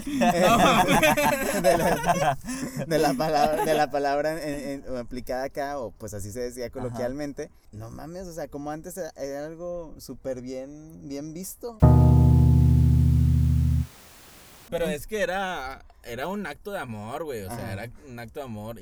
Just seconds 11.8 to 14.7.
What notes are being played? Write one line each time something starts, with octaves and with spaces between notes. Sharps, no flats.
D#2 B2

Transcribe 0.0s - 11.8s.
No, mames. de, la, de la palabra, de la palabra en- en- aplicada acá, o pues así se decía coloquialmente. No mames, o sea, como antes era, algo súper bien, bien visto.